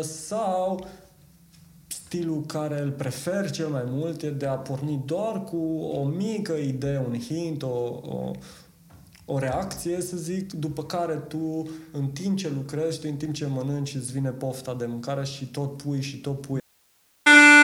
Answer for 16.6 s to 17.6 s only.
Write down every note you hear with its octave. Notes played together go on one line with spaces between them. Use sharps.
D4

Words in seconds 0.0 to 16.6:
sau stilul care îl prefer cel mai mult e de a porni doar cu o mică idee, un hint, o, o, o reacție, să zic, după care tu, în timp ce lucrezi, tu în timp ce mănânci, îți vine pofta de mâncare și tot pui și tot pui